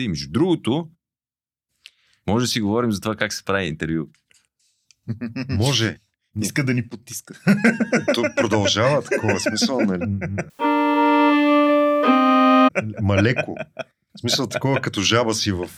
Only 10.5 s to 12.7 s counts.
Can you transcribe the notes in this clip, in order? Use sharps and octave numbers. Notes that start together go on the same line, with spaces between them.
D4 A#4
A#4
D5
D5
C4 D#5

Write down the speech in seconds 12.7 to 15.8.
малеко. В смисъл такова като жаба си в...